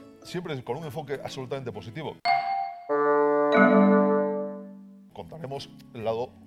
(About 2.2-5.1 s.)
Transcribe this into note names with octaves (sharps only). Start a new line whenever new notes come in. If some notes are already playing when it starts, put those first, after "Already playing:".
F5 G5
D3
G3 B3 E5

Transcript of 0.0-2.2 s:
siempre con un enfoque absolutamente positivo.